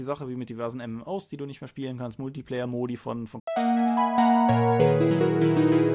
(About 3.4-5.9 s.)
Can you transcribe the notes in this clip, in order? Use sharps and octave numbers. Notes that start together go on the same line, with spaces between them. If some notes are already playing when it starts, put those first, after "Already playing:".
E5
A#3 D#5 F#5
E5 G#5
A#3
G#5 B5
A#3 F#5 A#5
A#2 A#4 C#5
C#5
D#3 G#4 B4
E4 G#4
F#3
F#4 A#4
D#3 E4
D#4 F#4
D#3 E4 G#4